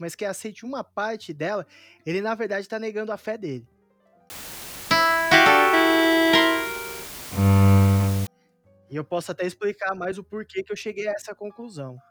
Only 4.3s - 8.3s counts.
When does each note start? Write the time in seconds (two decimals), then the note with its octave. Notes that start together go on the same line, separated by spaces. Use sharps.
4.91 E4
5.31 E4 F#4 G4 F5
5.46 D4 A4
5.74 E4
6.33 A#4 C6
7.34 G2